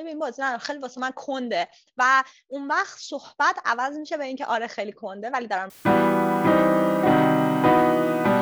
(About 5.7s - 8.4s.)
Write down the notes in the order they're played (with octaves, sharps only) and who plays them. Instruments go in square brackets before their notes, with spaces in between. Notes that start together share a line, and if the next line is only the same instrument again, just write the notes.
[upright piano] E3 G3 B3 F#4
E3 G3 C4 D#4
C3 D#3 G3 D#4 F#4
E3 B3 D#4 F#4 B4
B2 G3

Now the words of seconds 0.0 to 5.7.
به این بازی ندارم. خیلی واسه من کنده. و اون وقت صحبت عوض میشه به اینکه آره خیلی کنده ولی دارن